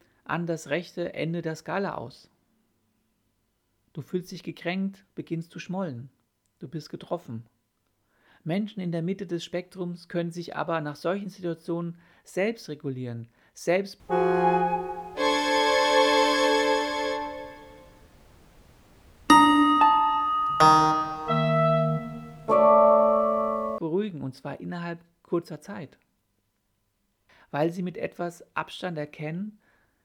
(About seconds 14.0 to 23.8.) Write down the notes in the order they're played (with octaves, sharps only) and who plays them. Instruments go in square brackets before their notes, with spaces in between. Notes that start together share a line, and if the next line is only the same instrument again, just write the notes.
[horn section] F3 F#4 G#4 [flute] G#5
[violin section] D4 A4 C5 C#6 G#6 A6
[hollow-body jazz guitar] D4 [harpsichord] A#5 [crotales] D#6
[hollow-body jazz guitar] A5
[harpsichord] D#3
[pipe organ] D#3 A#3 [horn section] E5
[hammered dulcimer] A3 C#5 D5 E5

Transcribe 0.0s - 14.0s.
an das rechte Ende der Skala aus. Du fühlst dich gekränkt, beginnst zu schmollen. Du bist getroffen. Menschen in der Mitte des Spektrums können sich aber nach solchen Situationen selbst regulieren, selbst